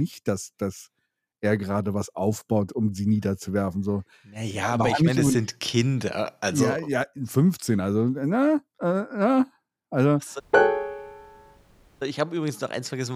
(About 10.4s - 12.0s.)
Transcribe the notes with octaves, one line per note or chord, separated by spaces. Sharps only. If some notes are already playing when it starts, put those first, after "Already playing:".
G#4 A4 C#5 G5 F#6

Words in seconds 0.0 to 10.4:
nicht, dass, dass er gerade was aufbaut, um sie niederzuwerfen? So. Naja, aber ich meine, es sind Kinder. Also ja, ja, 15, also, na, äh, ja, also. So,